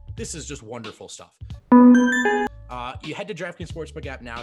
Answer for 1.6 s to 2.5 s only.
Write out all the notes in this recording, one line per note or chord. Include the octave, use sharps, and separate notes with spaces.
B3
G6
A6
G#4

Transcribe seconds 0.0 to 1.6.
This is just wonderful stuff.